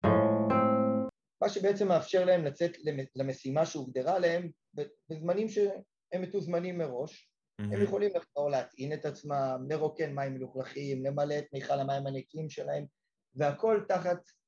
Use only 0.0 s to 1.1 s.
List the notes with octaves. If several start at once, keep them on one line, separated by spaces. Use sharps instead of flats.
A2 F3 G#3
C4